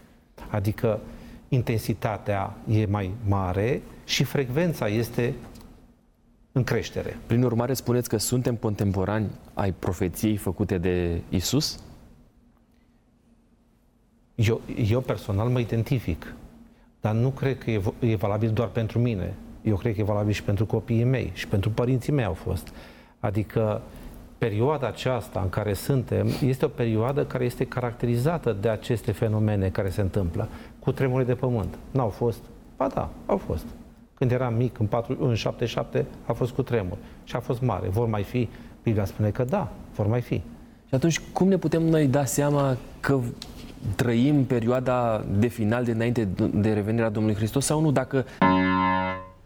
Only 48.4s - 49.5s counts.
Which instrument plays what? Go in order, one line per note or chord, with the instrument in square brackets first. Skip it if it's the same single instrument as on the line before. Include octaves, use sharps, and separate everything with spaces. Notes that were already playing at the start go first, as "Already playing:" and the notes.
[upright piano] F#2